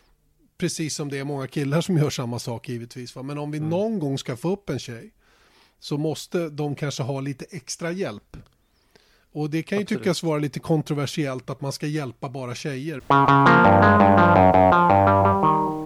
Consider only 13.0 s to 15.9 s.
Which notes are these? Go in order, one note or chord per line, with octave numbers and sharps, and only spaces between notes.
C#3
C#3
F3 A#3
G2
G#3
G2
F3
F#2
F#2
F3
G2
G3
G3
D#3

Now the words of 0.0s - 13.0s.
Precis som det är många killar som gör samma sak givetvis. Va? Men om vi mm. någon gång ska få upp en tjej så måste de kanske ha lite extra hjälp. Och det kan ju Absolut. tyckas vara lite kontroversiellt att man ska hjälpa bara tjejer.